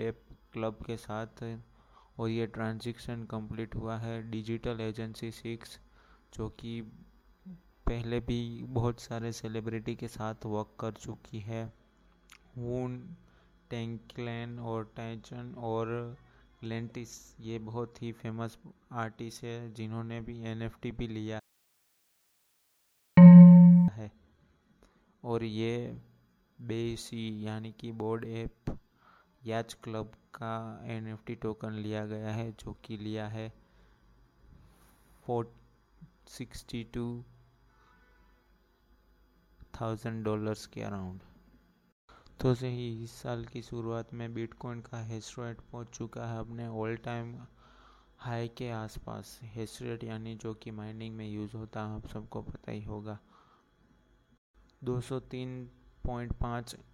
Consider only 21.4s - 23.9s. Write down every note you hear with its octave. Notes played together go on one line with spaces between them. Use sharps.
F3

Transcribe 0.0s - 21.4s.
ऐप क्लब के साथ और ये ट्रांजेक्शन कंप्लीट हुआ है डिजिटल एजेंसी सिक्स जो कि पहले भी बहुत सारे सेलिब्रिटी के साथ वर्क कर चुकी है। वून टेंकलैन और टैचन और लेंटिस ये बहुत ही फ़ेमस आर्टिस्ट है जिन्होंने भी एनएफटी भी लिया